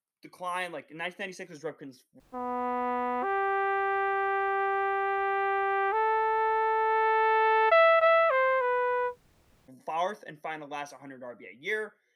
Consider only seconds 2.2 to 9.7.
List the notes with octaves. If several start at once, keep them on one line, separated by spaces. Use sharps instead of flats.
B3
G4
A4
E5
E5
C5
B4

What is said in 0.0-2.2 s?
decline. Like in 1996 was Ripken's